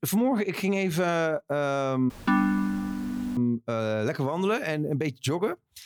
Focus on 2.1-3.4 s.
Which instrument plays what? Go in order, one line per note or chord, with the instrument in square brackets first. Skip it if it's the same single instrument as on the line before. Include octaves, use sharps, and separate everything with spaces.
[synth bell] G3 B3 D4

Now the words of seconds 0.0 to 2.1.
Vanmorgen, ik ging even